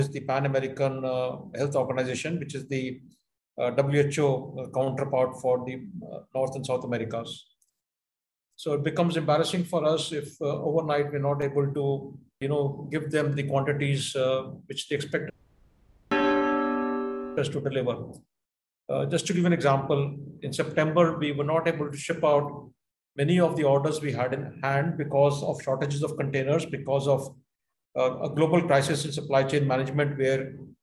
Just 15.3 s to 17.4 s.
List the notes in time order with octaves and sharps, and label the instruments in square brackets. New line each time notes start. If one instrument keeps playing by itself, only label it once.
[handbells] B3 D4 G4 C#5 E6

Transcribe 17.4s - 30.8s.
us to deliver. Uh, just to give an example, in September, we were not able to ship out many of the orders we had in hand because of shortages of containers, because of uh, a global crisis in supply chain management where